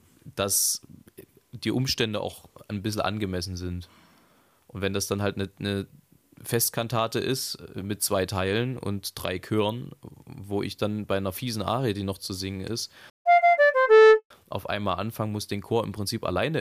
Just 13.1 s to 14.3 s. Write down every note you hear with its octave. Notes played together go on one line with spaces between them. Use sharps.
F5
F5
D5
C5
A4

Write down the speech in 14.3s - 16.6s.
auf einmal anfangen muss, den Chor im Prinzip alleine